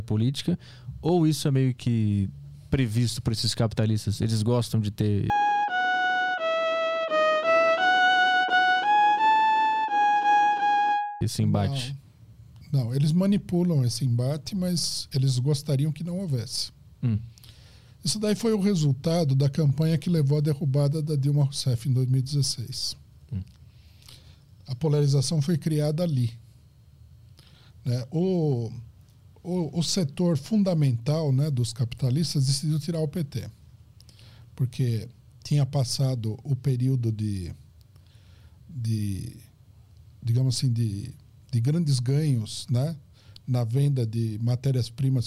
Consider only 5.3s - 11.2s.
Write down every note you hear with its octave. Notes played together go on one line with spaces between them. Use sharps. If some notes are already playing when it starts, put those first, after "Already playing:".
Already playing: G#5
F#5
E5
D#5
E5
F#5
F#5
G#5
A5
G#5
G#5
G#5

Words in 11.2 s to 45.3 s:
esse embate? Não, não, eles manipulam esse embate, mas eles gostariam que não houvesse. Hum. Isso daí foi o resultado da campanha que levou à derrubada da Dilma Rousseff em 2016. A polarização foi criada ali. Né? O, o, o setor fundamental né, dos capitalistas decidiu tirar o PT. Porque tinha passado o período de, de digamos assim, de, de grandes ganhos né, na venda de matérias-primas